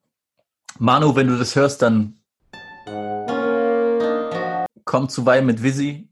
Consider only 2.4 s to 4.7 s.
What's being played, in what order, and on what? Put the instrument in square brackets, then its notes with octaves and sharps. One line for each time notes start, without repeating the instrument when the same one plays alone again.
[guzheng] A5
[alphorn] G#2 [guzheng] F#5
[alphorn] A#3 [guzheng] C#4 F4
[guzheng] D4 D#4
F3 F#4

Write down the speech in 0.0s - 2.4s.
Manu, wenn du das hörst, dann